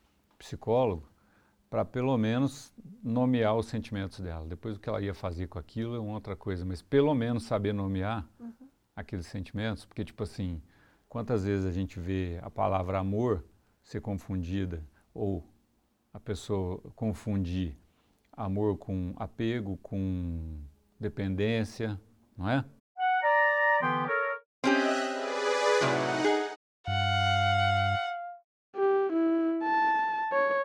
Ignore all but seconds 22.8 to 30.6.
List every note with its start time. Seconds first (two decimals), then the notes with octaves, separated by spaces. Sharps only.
22.98 F#5
23.22 D5 A#5
23.82 D3 E3 B3 G4 G5 C6
24.07 A4 A#4 C#5
24.64 C4 C#4 G4 D#5 E5 F#6
25.12 G#4 B4 D5
25.81 A2 C3 F#3 D#4 F#5
26.24 G#4
26.87 G2 F5 F#5
28.76 G4
29.12 E4
29.64 A5
30.32 C#5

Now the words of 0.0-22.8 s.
psicólogo para pelo menos nomear os sentimentos dela. Depois o que ela ia fazer com aquilo é uma outra coisa, mas pelo menos saber nomear uhum. aqueles sentimentos, porque tipo assim, quantas vezes a gente vê a palavra amor ser confundida ou a pessoa confundir amor com apego, com dependência, não é?